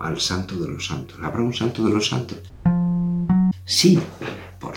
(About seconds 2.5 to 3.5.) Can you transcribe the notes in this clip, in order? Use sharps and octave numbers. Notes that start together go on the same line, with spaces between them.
F3
F#3